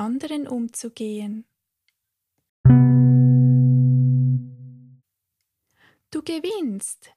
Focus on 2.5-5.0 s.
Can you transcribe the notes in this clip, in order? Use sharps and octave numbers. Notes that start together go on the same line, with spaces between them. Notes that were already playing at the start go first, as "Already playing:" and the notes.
C3 B3